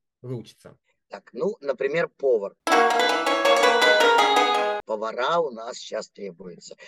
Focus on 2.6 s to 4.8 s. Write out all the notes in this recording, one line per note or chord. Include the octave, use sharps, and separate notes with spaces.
E4
A#3 F#4
A#3
B4
E3
E3 C#5
A#3 C#5
C#5
A#3 B4
G#3 B4
C#3 A#4
C#3 G#4
B3 G#4
G#3